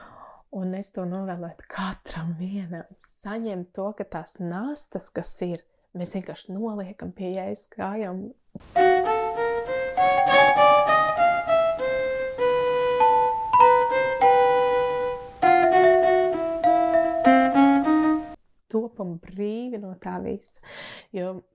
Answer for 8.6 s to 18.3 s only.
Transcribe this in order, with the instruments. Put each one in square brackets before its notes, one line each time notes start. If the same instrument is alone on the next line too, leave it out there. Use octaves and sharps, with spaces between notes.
[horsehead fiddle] F#4 [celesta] F5
[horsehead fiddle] A4
A#4
C5
[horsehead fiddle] C#5 [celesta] F#5
[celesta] G5
[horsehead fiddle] C#5
[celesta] G#5
[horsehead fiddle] D5 [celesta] G#5
[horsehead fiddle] D#5
F5
E5
C5
B4
[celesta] A5
B5
[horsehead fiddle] B4 [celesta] A#5
[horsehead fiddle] C5
[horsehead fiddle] B4 [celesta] G5
[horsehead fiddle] F4 [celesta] F#5
[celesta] E5
[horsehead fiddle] F#4
[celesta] E5
[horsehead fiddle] F#4 [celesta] E5
[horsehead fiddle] E4
[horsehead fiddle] E4 [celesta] F5
[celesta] E5
[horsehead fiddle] C4 [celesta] F5
[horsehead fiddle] C#4
D#4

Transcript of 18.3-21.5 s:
topam brīvi no tā visa. Jo